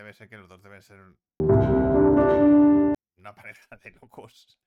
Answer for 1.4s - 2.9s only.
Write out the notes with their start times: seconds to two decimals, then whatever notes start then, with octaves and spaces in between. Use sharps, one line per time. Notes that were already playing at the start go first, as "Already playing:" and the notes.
Already playing: D#2
1.49 C2
1.72 C3
1.94 D4
2.17 D4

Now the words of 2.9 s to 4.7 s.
una pareja de locos.